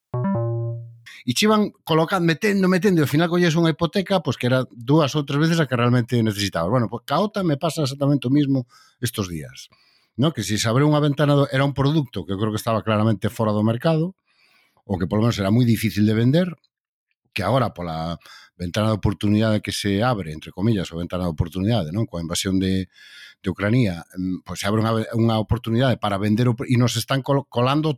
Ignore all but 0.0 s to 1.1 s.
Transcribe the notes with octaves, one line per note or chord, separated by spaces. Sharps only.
B2
G3
A#2